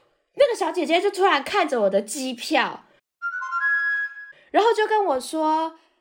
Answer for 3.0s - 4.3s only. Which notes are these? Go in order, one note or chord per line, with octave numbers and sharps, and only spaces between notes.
F6
F#6
C6
F6
G#6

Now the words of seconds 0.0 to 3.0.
那个小姐姐就突然看着我的机票。